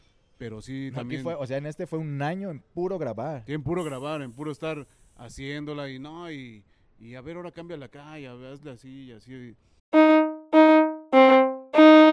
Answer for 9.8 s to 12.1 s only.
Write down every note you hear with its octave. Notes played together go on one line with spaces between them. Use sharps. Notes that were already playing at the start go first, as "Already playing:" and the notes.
D#4
D#4
C4
D#4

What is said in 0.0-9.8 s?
Pero sí, Aquí también. fue, o sea, en este fue un año en puro grabar. Sí, en puro grabar, en puro estar haciéndola y no, y, y a ver, ahora cámbiala acá y a ver, hazle así y así.